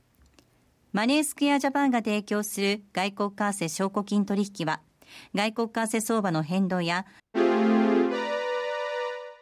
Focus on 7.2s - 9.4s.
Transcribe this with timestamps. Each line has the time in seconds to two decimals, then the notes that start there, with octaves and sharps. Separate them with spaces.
7.34 A3 C4 F4 G4 G#4
8.10 B4 D5 A#5